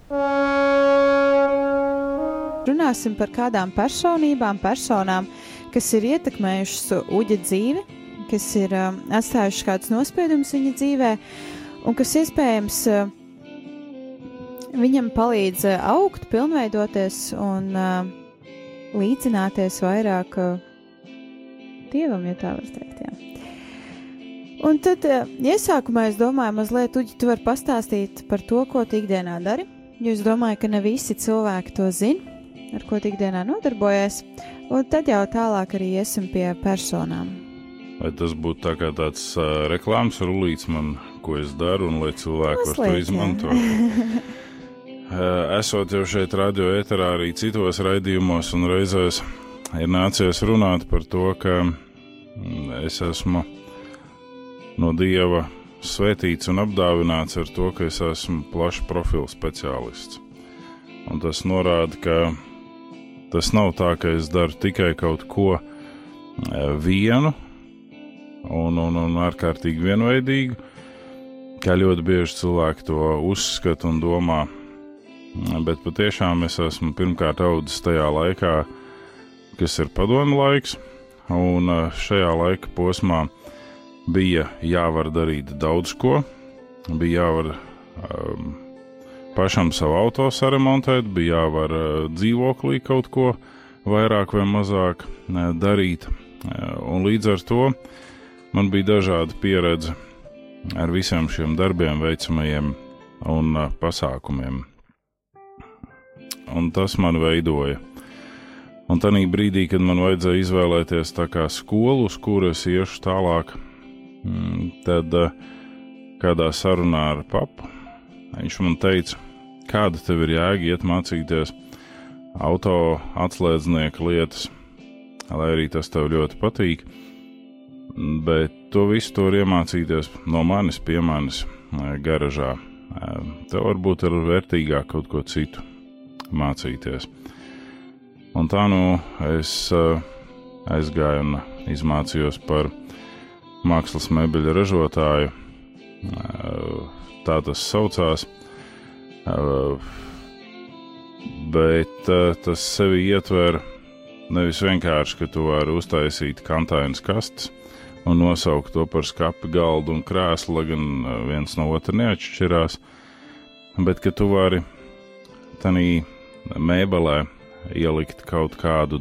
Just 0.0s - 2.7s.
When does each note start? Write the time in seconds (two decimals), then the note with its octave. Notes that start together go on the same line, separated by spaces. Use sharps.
0.12 C#4
1.49 C#4
2.18 D#4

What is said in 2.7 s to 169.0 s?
runāsim par kādām personībām, personām, kas ir ietekmējušas uģa dzīvi, kas ir um, atstājušas kādus nospiedumus viņa dzīvē, un kas iespējams uh, viņam palīdz uh, augt, pilnveidoties un uh, līdzināties vairāk uh, dievam, ja tā var teikt. Jā. Un tad uh, iesākumā es domāju, mazliet, Uģi, tu vari pastāstīt par to, ko tu ikdienā dari. Jo es domāju, ka ne visi cilvēki to zina, ar ko ikdienā nodarbojies. Un tad jau tālāk arī iesim pie personām. Vai tas būtu tā kā tāds uh, reklāmas rullīts man, ko es daru, un lai cilvēki var to izmantot? esot jau šeit radio eterā arī citos raidījumos un reizēs ir nācies runāt par to, ka mm, es esmu no Dieva svētīts un apdāvināts ar to, ka es esmu plašs profilu speciālists. Un tas norāda, ka tas nav tā, ka es daru tikai kaut ko e, vienu un, un, un ārkārtīgi vienveidīgu, kā ļoti bieži cilvēki to uzskata un domā. Bet patiešām es esmu pirmkārt audzis tajā laikā, kas ir padomu laiks, un e, šajā laika posmā bija jāvar darīt daudz ko. Bija jāvar um, pašam savu auto saremontēt, bija jāvar uh, dzīvoklī kaut ko vairāk vai mazāk uh, darīt. Uh, un līdz ar to man bija dažāda pieredze ar visiem šiem darbiem, veicamajiem un uh, pasākumiem. Un tas man veidoja. Un tajā brīdī, kad man vajadzēja izvēlēties skolu, uz kuru es iešu tālāk, tad eh, kādā sarunā ar papu viņš man teica, kāda tev ir jēga iet mācīties auto atslēdznieka lietas, lai arī tas tev ļoti patīk. Bet to visu var iemācīties no manis pie manis eh, garažā. Eh, tev varbūt ir vērtīgāk kaut ko citu mācīties. Un tā nu es aizgāju un izmācījos par mākslas mebeļu ražotāju. Tā tas saucās. Bet tas sevi ietver nevis vienkārši, ka tu vari uztaisīt kantainas kastes un nosaukt to par skati, galdu un krēslu, lai gan viens no otra neatšķirās, bet ka tu vari tādā mēbelē ielikt kaut kādu